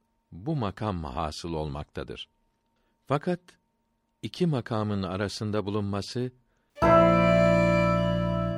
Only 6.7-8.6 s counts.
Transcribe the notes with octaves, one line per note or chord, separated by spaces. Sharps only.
A#1 E4 B4 C5 D5